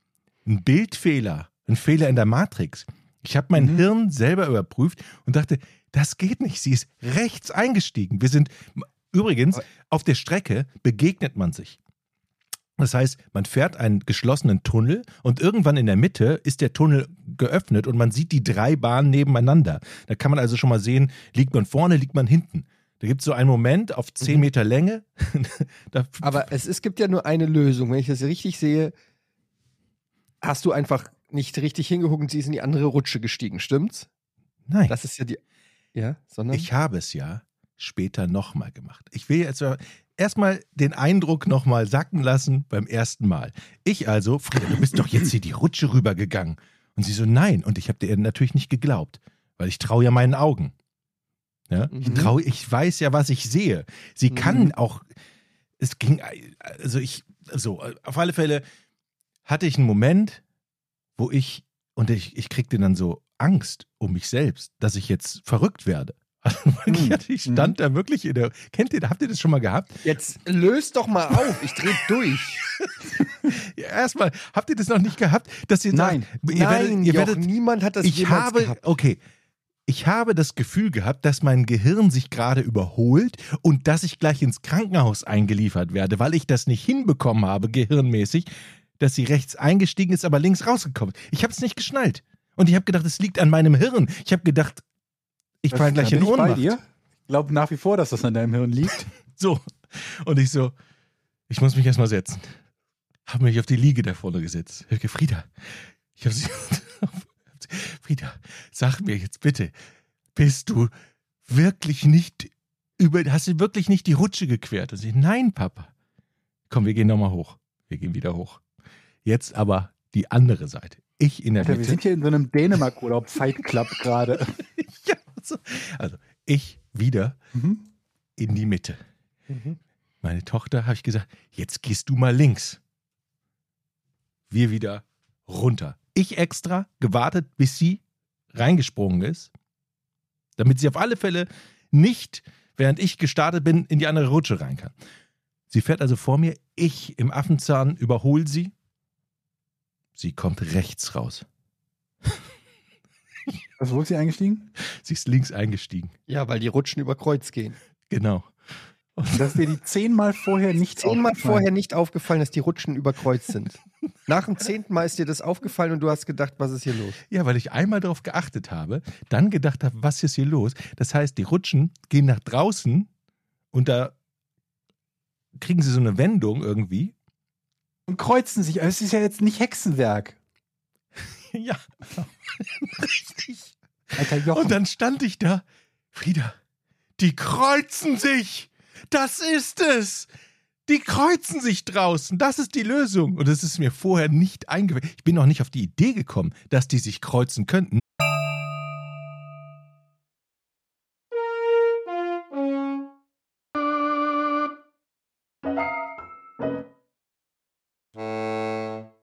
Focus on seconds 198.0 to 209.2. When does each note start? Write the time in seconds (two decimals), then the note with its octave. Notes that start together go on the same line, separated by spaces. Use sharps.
198.20 D3 E5 D#6 D7 E7 F7
201.33 A#4
202.07 F4
202.52 C#4
203.75 D4
205.63 C#4 B4 D#5 F#5
205.76 E5 F5 A#5 D#6 C7 C#7
206.18 E6
206.59 F1 A#3 C#4 B4 D#5
208.17 A2